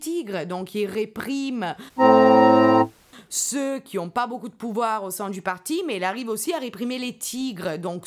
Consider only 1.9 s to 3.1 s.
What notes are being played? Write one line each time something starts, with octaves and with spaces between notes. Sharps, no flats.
A2 C4 A#5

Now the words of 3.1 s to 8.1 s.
ceux qui n'ont pas beaucoup de pouvoir au sein du parti, mais il arrive aussi à réprimer les tigres, donc